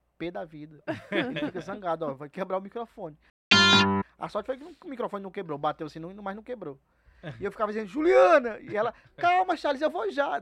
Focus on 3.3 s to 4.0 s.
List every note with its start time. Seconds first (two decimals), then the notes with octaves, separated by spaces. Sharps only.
3.52 G2 F4
3.73 G2